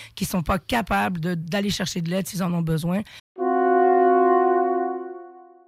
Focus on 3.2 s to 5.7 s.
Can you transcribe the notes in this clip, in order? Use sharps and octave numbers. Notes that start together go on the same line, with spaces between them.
C4 F4 F#4